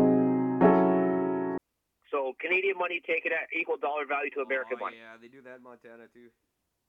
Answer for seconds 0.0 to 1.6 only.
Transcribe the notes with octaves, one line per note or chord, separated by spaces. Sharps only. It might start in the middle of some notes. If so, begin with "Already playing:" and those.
Already playing: C3 F#3 C4 D#4 G#4
F#3 C#4 E4 A4